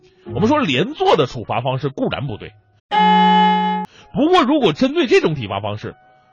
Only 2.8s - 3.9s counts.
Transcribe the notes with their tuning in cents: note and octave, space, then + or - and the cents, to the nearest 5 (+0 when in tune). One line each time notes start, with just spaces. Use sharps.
F#3 +0 G#4 +40